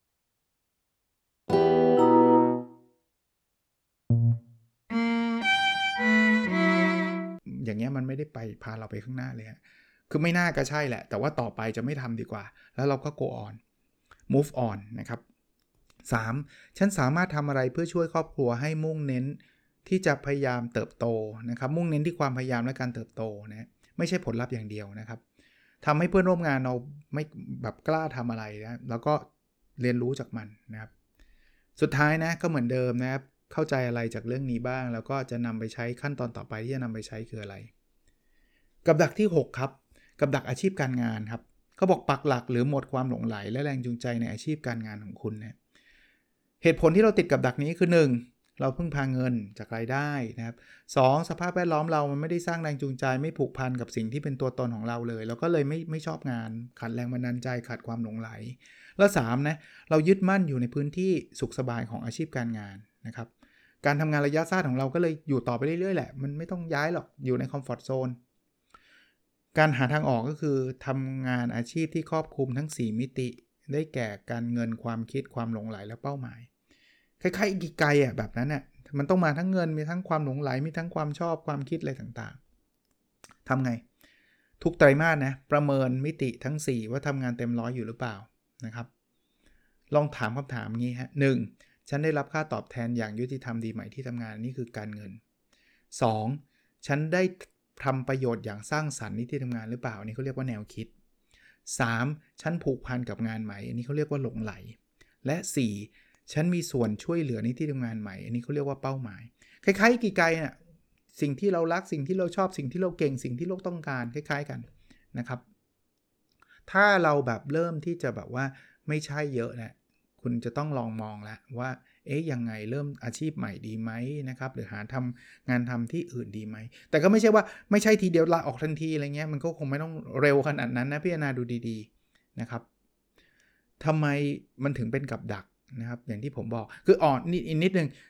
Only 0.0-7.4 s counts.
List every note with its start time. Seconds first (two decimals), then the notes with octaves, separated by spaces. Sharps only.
1.50 E2 B3 G4
1.97 B2 E4 A#5 D#6
4.10 A#2
4.92 A#3
5.45 G5
5.98 A3 B4
6.48 F#3 E4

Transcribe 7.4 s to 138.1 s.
อย่างเงี้ยมันไม่ได้ไปพาเราไปข้างหน้าเลยฮะคือไม่น่าก็ใช่แหละ แต่ว่าต่อไปจะไม่ทำดีกว่า แล้วเราก็ go on move on นะครับ 3. ฉันสามารถทำอะไรเพื่อช่วยครอบครัวให้มุ่งเน้นที่จะพยายามเติบโตนะครับ มุ่งเน้นที่ความพยายามและการเติบโตนะไม่ใช่ผลลัพธ์อย่างเดียวนะครับทำให้เพื่อนร่วมงานเราไม่แบบกล้าทำอะไรนะแล้วก็เรียนรู้จากมันนะครับสุดท้ายนะก็เหมือนเดิมนะครับเข้าใจอะไรจากเรื่องนี้บ้าง แล้วก็จะนำไปใช้ขั้นตอนต่อไปที่จะนำไปใช้คืออะไร กับดักที่ 6 ครับ กับดักอาชีพการงานครับเขาบอกปักหลักหรือหมดความหลงไหล และแรงจูงใจในอาชีพการงานของคุณนะ เหตุผลที่เราติดกับดักนี้คือ 1. เราพึ่งพาเงินจากรายได้นะครับสสภาพแวดล้อมเรามันไม่ได้สร้างแรงจูงใจ ไม่ผูกพันกับสิ่งที่เป็นตัวตนของเราเลย เราก็เลยไม่ไม่ชอบงานขาดแรงบันดาลใจขาดความหลงไหล แล้ว3นะ เรายึดมั่นอยู่ในพื้นที่สุขสบายของอาชีพการงานนะครับการทำงานระยะสั้นของเราก็เลยอยู่ต่อไปเรื่อยๆแหละ มันไม่ต้องย้ายหรอกอยู่ในคอมฟอร์ทโซน การหาทางออกก็คือทำงานอาชีพที่ครอบคลุมทั้ง 4 มิติ ได้แก่การเงินความคิดความหลงไหลและเป้าหมายคล้ายๆอีกไกลอะแบบนั้นน่ะมันต้องมาทั้งเงินมีทั้งความหลงไหลมีทั้งความชอบความคิดอะไรต่างๆทำไง ทุกไตรมาสนะประเมินมิติทั้ง 4 ว่าทำงานเต็มร้อยอยู่หรือเปล่า นะครับลองถามคำถามงี้ฮะหฉันได้รับค่าตอบแทนอย่างยุติธรรมดีไหมที่ทำงานนี่คือการเงิน 2. ฉันได้ทำประโยชน์อย่างสร้างสรรค์ที่ทำงานหรือเปล่านนี้เขาเรียกว่าแนวคิด 3. ฉันผูกพันกับงานไหมอันนี้เขาเรียกว่าหลงไหล และ 4. ฉันมีส่วนช่วยเหลือในที่ทำงานใหม่ อันนี้เขาเรียกว่าเป้าหมายคล้ายๆกีไกลน่ะสิ่งที่เรารักสิ่งที่เราชอบสิ่งที่เราเก่งสิ่งที่โลกต้องการคล้าย ๆกันนะครับถ้าเราแบบเริ่มที่จะแบบว่าไม่ใช่เยอะนะคุณจะต้องลองมองแล้วว่าเอ๊ยยังไงเริ่มอาชีพใหม่ดีไหมนะครับ หรือหาทำงานทำที่อื่นดีไหมแต่ก็ไม่ใช่ว่าไม่ใช่ทีเดียวลาออกทันทีอะไรเงี้ย มันก็คงไม่ต้องเร็วขนาดนั้นนะพิจารณาดูดีๆนะครับทำไมมันถึงเป็นกับดักนะครับอย่างที่ผมบอกคืออ่อนนิดนิดนึง